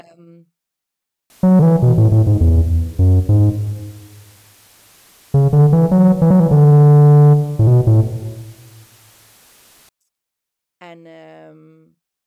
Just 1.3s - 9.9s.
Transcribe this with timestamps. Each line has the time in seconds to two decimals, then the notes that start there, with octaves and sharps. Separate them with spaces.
1.43 F#3
1.59 D3
1.62 E3
1.82 B2
1.98 A2
2.12 A2
2.27 G#2
2.41 E2
2.99 F#2
3.29 G#2
5.34 C#3
5.53 D3
5.72 E3
5.91 F#3
6.22 E3
6.30 F#3
6.40 E3
6.51 D3
7.59 A2
7.67 B2
7.87 A2